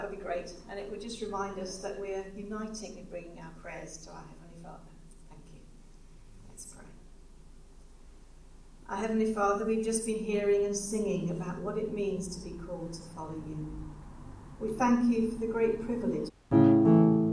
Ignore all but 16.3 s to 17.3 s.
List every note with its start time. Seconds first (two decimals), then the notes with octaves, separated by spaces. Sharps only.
16.52 A2 C#3
16.84 E3 A3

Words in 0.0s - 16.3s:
would be great. And it would just remind us that we're uniting in bringing our prayers to our Heavenly Father. Let's pray. Our Heavenly Father, we've just been hearing and singing about what it means to be called to follow you. We thank you for the great privilege